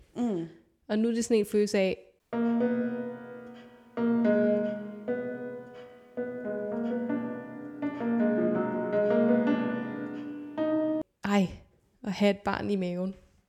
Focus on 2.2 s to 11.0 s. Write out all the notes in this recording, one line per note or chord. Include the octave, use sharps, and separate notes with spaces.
A#3
B3
A#3
G#3
B3
B3
G#3
A#3
B3
D4
D4
A#3
G#3
F3
F#3
G#3
G#3
A#3
B3
D4
D#4